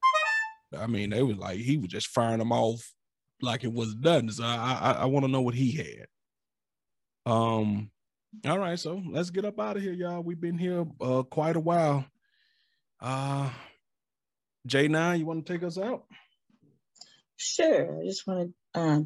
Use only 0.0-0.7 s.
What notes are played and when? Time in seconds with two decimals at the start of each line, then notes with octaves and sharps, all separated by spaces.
0.02 C6
0.13 D#5
0.24 A5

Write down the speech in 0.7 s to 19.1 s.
I mean, they was like he was just firing them off like it was done. So I I, I want to know what he had. Um, all right, so let's get up out of here, y'all. We've been here uh quite a while. Uh J9, you want to take us out? Sure. I just want to um,